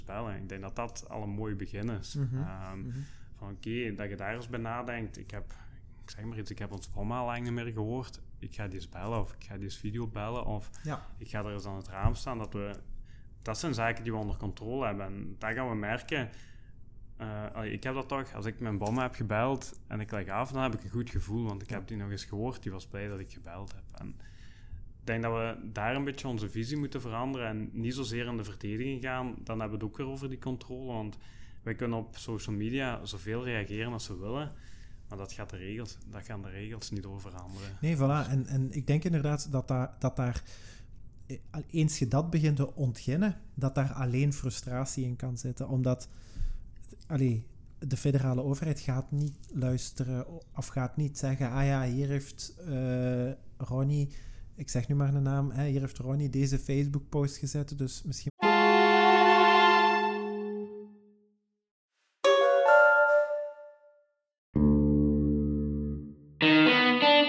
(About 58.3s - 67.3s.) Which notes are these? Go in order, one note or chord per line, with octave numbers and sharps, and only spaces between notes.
G#3 F4 F#4 G#4 A5
G4 C#5
B4 F5
D5 A5 F6
D5
D2
D#3
B3
D4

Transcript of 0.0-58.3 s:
bellen. Ik denk dat dat al een mooi begin is. Mhm. Ehm, mhm. Van oké, dat je daar eens bij nadenkt. Ik heb, ik zeg maar iets, ik heb ons mama al lang niet meer gehoord. Ik ga die eens bellen of ik ga die eens video bellen of ja. ik ga er eens aan het raam staan. Dat, we, dat zijn zaken die we onder controle hebben. En daar gaan we merken... Uh, ik heb dat toch, als ik mijn mama heb gebeld en ik leg af, dan heb ik een goed gevoel, want ik heb die nog eens gehoord, die was blij dat ik gebeld heb. En denk dat we daar een beetje onze visie moeten veranderen en niet zozeer in de verdediging gaan. Dan hebben we het ook weer over die controle, want wij kunnen op social media zoveel reageren als we willen. Maar dat, gaat de regels, dat gaan de regels niet over veranderen. Nee, voilà. En, en ik denk inderdaad dat daar, dat daar, eh, eens je dat begint te ontginnen, dat daar alleen frustratie in kan zitten. Omdat, allee, de federale overheid gaat niet luisteren of gaat niet zeggen, ah ja, hier heeft uh, Ronnie ik zeg nu maar een naam, hè, hier heeft Ronnie deze Facebook-post gezet, dus misschien